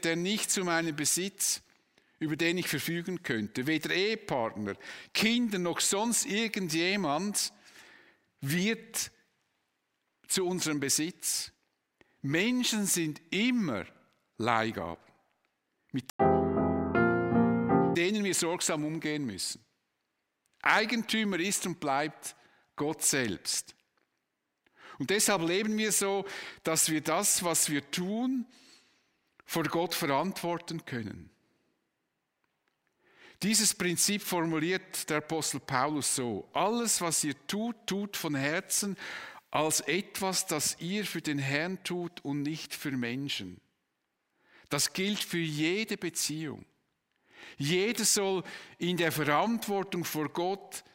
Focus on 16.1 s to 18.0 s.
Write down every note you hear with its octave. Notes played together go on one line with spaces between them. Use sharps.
F2 E3 G#3 C4 G4
F2 E3 G#3 C4
A#2 F3 A#3 F4
A#2 F3 A#3
C#3 F3 A#3 G4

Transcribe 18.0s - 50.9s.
denen wir sorgsam umgehen müssen. Eigentümer ist und bleibt Gott selbst. Und deshalb leben wir so, dass wir das, was wir tun, vor Gott verantworten können. Dieses Prinzip formuliert der Apostel Paulus so, alles, was ihr tut, tut von Herzen als etwas, das ihr für den Herrn tut und nicht für Menschen. Das gilt für jede Beziehung. Jeder soll in der Verantwortung vor Gott